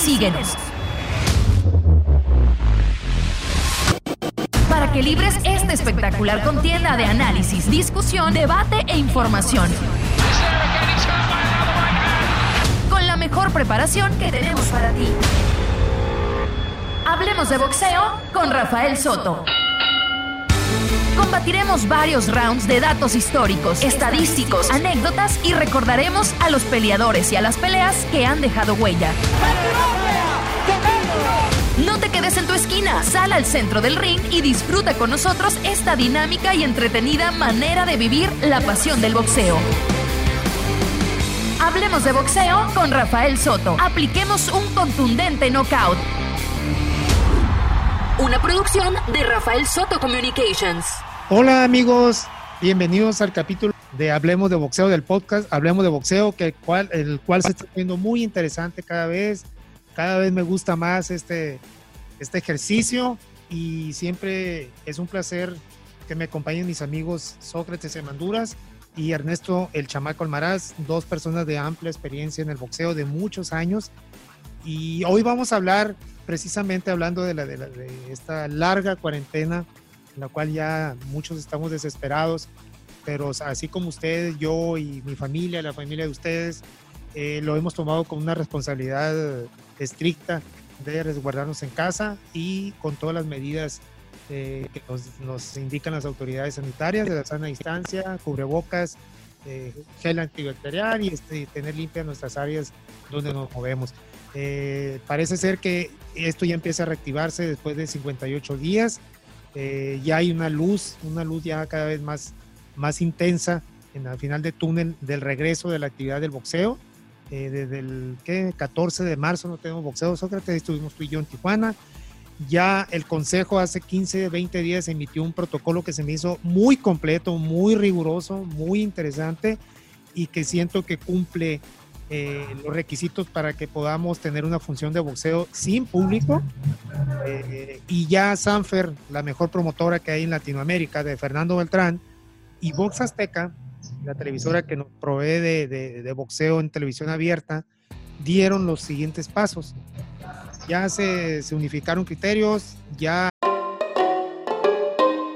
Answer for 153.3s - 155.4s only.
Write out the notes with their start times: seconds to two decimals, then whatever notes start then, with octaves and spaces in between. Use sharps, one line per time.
153.43 G3 F4
153.81 D#5
153.96 E3 F#4 C#5
154.47 F3 A4
154.64 G3 G#4 D5
154.99 D#4 C5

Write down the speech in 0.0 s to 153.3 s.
síguenos. Para que libres esta espectacular contienda de análisis, discusión, debate e información. Con la mejor preparación que tenemos para ti. Hablemos de boxeo con Rafael Soto. Combatiremos varios rounds de datos históricos, estadísticos, anécdotas y recordaremos a los peleadores y a las peleas que han dejado huella. No te quedes en tu esquina, sal al centro del ring y disfruta con nosotros esta dinámica y entretenida manera de vivir la pasión del boxeo. Hablemos de boxeo con Rafael Soto. Apliquemos un contundente knockout. Una producción de Rafael Soto Communications. Hola amigos, bienvenidos al capítulo de Hablemos de Boxeo del podcast, Hablemos de Boxeo, que cual, el cual se está viendo muy interesante cada vez, cada vez me gusta más este, este ejercicio y siempre es un placer que me acompañen mis amigos Sócrates Emanduras y Ernesto El Chamaco Almaraz, dos personas de amplia experiencia en el boxeo de muchos años. Y hoy vamos a hablar precisamente hablando de, la, de, la, de esta larga cuarentena en la cual ya muchos estamos desesperados, pero así como ustedes, yo y mi familia, la familia de ustedes, eh, lo hemos tomado con una responsabilidad estricta de resguardarnos en casa y con todas las medidas eh, que nos, indican las autoridades sanitarias de la sana distancia, cubrebocas, eh, gel antibacterial y este, tener limpias nuestras áreas donde nos movemos. Eh, parece ser que esto ya empieza a reactivarse después de 58 días. Eh, ya hay una luz, una luz ya cada vez más, más intensa en el final de túnel del regreso de la actividad del boxeo. Eh, desde el ¿qué? 14 de marzo no tenemos boxeo, Sócrates, estuvimos tú y yo en Tijuana. Ya el Consejo hace 15, 20 días emitió un protocolo que se me hizo muy completo, muy riguroso, muy interesante y que siento que cumple eh, los requisitos para que podamos tener una función de boxeo sin público. Eh, y ya Sanfer, la mejor promotora que hay en Latinoamérica, de Fernando Beltrán, y Box Azteca, la televisora que nos provee de, de, de boxeo en televisión abierta, dieron los siguientes pasos. Ya se, se, unificaron criterios, ya